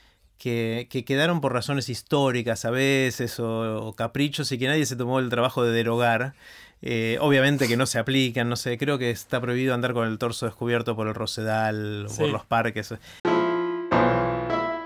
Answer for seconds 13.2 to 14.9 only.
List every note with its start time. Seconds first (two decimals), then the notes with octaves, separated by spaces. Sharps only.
13.25 F3 E4
13.91 B1 E3 F3 C5
14.50 E4 E5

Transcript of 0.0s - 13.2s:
que, quedaron por razones históricas a veces o, caprichos y que nadie se tomó el trabajo de derogar. Eh, obviamente que no se aplican, no sé, creo que está prohibido andar con el torso descubierto por el Rosedal, o por los parques.